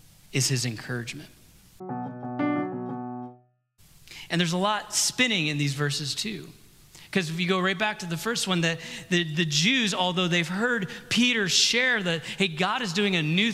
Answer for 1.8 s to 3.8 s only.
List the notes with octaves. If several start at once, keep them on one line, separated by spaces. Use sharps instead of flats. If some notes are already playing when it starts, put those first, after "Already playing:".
Already playing: F#3
B2
B2
B2
F#3 D4
F#3
B2
B2